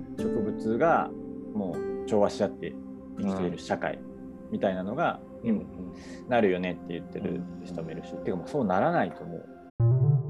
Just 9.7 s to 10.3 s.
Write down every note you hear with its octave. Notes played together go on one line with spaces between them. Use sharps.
A#2
C3
D3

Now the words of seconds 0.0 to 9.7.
植物がもう調和し合って生きている社会みたいなのが、うんなるよねって言ってる人もいるし、てかもうそうならないと思う。